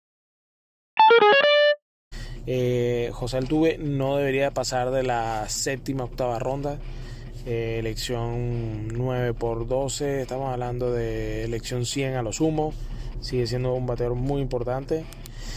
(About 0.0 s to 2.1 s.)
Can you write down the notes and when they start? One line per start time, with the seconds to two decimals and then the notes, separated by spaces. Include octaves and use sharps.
0.99 A5
1.10 A#4
1.21 G#4
1.32 C#5
1.43 D5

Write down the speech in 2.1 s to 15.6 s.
Eh, José Altuve no debería pasar de la séptima octava ronda. Eh, elección 9 por 12, estamos hablando de elección 100 a lo sumo, sigue siendo un bateador muy importante.